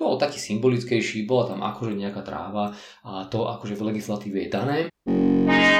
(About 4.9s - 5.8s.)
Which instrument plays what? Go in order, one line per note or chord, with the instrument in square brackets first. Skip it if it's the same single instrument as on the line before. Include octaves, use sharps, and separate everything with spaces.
[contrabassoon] F#1
[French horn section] G#3 D#4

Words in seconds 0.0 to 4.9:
Bol taký symbolickejší, bola tam akože nejaká tráva a to akože v legislatíve je dané.